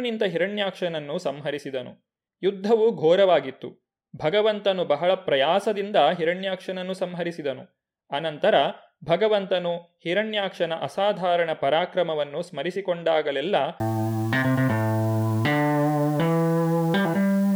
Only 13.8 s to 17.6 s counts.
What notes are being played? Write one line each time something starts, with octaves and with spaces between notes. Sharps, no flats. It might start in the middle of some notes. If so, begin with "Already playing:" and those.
Already playing: A2
C3
C3
C3
A2
D3
E3
G3
E3
G3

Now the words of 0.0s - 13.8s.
ನಿಂತ ಹಿರಣ್ಯಾಕ್ಷನನ್ನು ಸಂಹರಿಸಿದನು. ಯುದ್ಧವು ಘೋರವಾಗಿತ್ತು. ಭಗವಂತನು ಬಹಳ ಪ್ರಯಾಸದಿಂದ ಹಿರಣ್ಯಾಕ್ಷನನ್ನು ಸಂಹರಿಸಿದನು. ಅನಂತರ ಭಗವಂತನು ಹಿರಣ್ಯಾಕ್ಷನ ಅಸಾಧಾರಣ ಪರಾಕ್ರಮವನ್ನು ಸ್ಮರಿಸಿಕೊಂಡಾಗಲೆಲ್ಲ